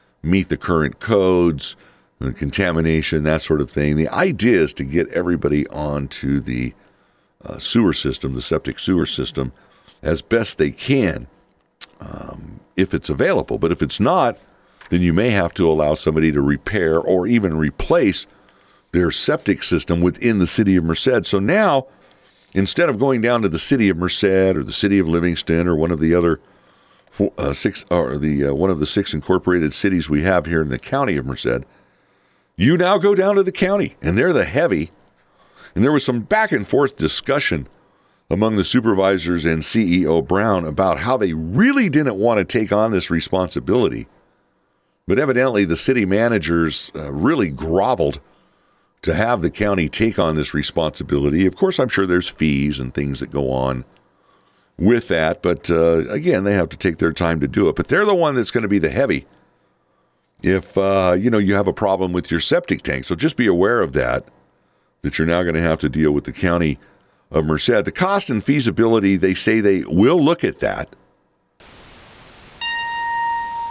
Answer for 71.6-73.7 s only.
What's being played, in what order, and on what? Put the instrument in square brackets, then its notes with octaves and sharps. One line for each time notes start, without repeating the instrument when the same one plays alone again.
[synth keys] A#5